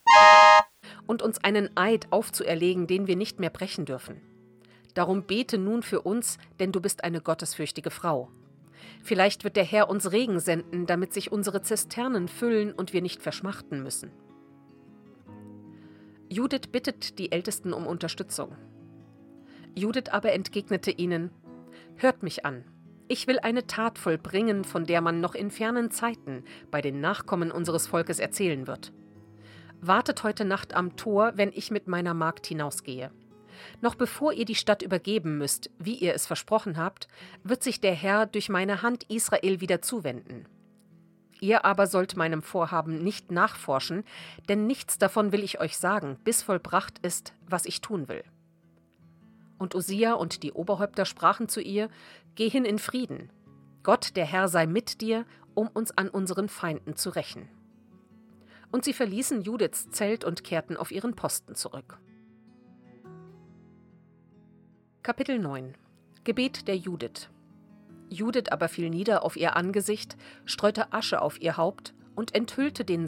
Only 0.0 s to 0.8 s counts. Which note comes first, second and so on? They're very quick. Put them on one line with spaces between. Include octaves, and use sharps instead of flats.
A#5 C6 G#5 D#5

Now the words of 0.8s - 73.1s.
und uns einen Eid aufzuerlegen, den wir nicht mehr brechen dürfen. Darum bete nun für uns, denn du bist eine gottesfürchtige Frau. Vielleicht wird der Herr uns Regen senden, damit sich unsere Zisternen füllen und wir nicht verschmachten müssen. Judith bittet die Ältesten um Unterstützung. Judith aber entgegnete ihnen, Hört mich an, ich will eine Tat vollbringen, von der man noch in fernen Zeiten bei den Nachkommen unseres Volkes erzählen wird. Wartet heute Nacht am Tor, wenn ich mit meiner Magd hinausgehe. Noch bevor ihr die Stadt übergeben müsst, wie ihr es versprochen habt, wird sich der Herr durch meine Hand Israel wieder zuwenden. Ihr aber sollt meinem Vorhaben nicht nachforschen, denn nichts davon will ich euch sagen, bis vollbracht ist, was ich tun will. Und Usia und die Oberhäupter sprachen zu ihr: Geh hin in Frieden. Gott, der Herr, sei mit dir, um uns an unseren Feinden zu rächen. Und sie verließen Judiths Zelt und kehrten auf ihren Posten zurück. Kapitel 9 Gebet der Judith Judith aber fiel nieder auf ihr Angesicht, streute Asche auf ihr Haupt und enthüllte den